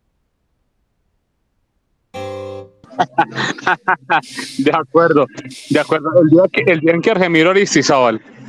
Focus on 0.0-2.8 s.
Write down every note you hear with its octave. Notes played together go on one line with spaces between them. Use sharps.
G2 C4